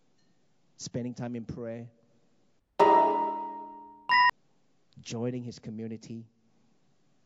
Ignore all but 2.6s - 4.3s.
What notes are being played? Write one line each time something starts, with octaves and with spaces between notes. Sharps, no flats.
D3 G#3 E4 A#5
B5 A#6 B6